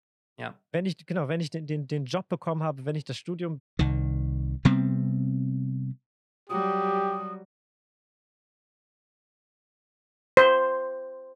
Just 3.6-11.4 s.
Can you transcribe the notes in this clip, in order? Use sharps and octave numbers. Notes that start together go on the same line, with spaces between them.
C2 D#3
C3 G3 B3 C4
F#3 G3 G4 D#6
C5